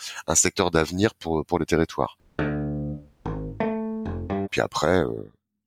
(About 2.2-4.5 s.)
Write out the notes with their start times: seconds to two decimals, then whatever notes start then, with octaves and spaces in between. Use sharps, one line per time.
2.39 D2
3.26 G#1
3.60 A3
4.05 F1
4.30 G2